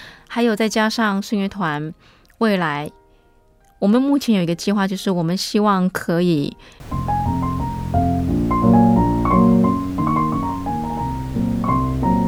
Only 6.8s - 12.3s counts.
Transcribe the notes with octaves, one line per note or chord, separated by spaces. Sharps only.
F1 C6
G#5
F2 C3 A#5
C6
F1 A#5
F2 C3 F5
A#1
C6
A#2 F#3 A#3
G#5
A#1 A#5
C#6
A#2 F#3 A#3 C6
F#2 C6
D#3 A#3 C6
C#6
C6
F#2 C#6
A#5
C6
D#3 A#3 G#5
A#5
G#5
C2 A#5
A#2 F#3 C4
C#6
C2 C6
A#2 F#3 C4 A#5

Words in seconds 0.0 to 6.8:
还有再加上圣乐团未来。我们目前有一个计划，就是我们希望可以，